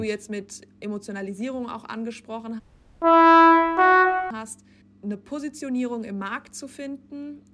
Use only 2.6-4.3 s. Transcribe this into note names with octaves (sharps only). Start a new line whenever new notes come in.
E4
F#4